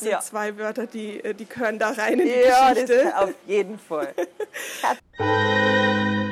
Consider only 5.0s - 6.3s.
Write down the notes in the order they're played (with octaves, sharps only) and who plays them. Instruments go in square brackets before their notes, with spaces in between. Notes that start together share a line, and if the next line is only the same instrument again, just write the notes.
[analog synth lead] G#2 [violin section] C4 G6 A#6 [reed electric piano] A4 G5 A5 [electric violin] B4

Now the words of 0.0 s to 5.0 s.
sind Ja. zwei Wörter, die, äh, die gehören da rein in die Ja, Geschichte. auf jeden Fall. Gehört